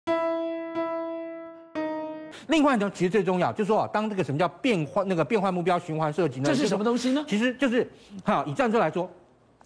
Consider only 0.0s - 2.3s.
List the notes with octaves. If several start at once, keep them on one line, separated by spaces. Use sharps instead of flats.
E4
E4
D#4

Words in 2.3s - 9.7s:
另外呢，其实最重要就是说啊，当这个什么叫变换那个变换目标循环射击呢？这是什么东西呢？其实就是哈，以战车来说。